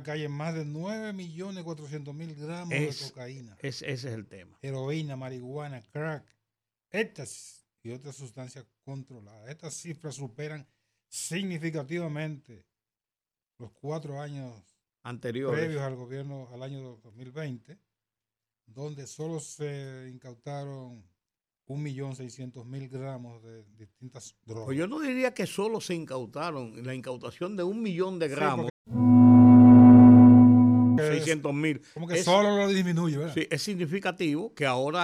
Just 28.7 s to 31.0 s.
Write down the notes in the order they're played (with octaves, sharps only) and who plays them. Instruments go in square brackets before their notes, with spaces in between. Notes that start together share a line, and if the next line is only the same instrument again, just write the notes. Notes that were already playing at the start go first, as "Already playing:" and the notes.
[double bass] A2 B3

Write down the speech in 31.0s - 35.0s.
600.000. Como que solo lo disminuye, ¿verdad? Sí, es significativo que ahora